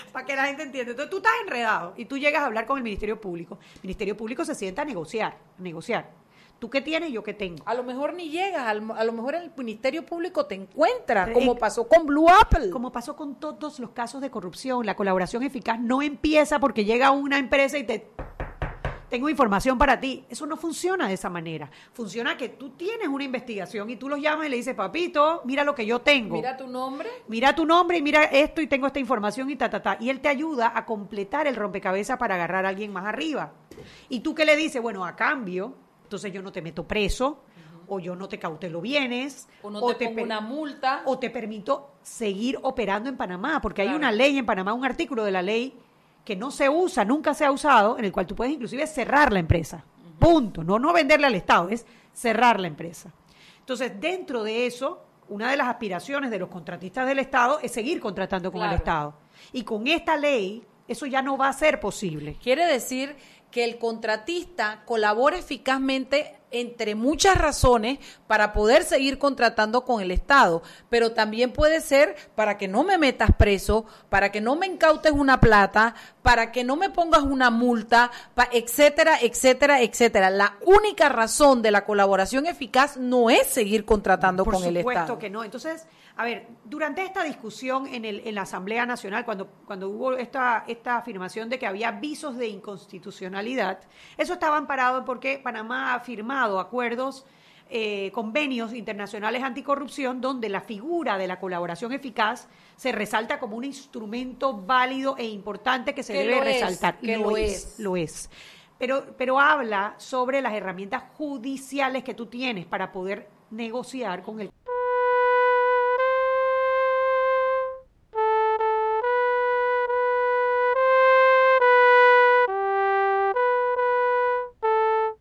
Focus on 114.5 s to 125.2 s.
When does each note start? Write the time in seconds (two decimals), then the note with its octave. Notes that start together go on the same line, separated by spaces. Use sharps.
114.69 B4
115.99 C5
118.16 A4
118.59 A4
119.02 B4
119.88 B4
120.75 C5
121.60 B4
122.48 G4
123.34 B4
123.77 B4
124.64 A4